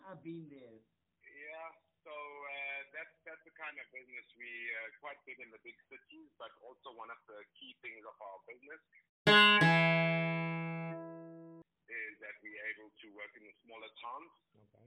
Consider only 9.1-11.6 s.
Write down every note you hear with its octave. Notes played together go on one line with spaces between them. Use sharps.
G#3
E3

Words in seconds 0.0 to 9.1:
I've been there. Yeah, so uh, that's that's the kind of business we uh, quite big in the big cities, but also one of the key things of our business